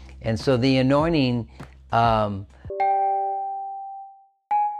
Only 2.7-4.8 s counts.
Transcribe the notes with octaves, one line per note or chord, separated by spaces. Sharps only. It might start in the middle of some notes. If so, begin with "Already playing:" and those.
Already playing: G4 D5
G5
G#5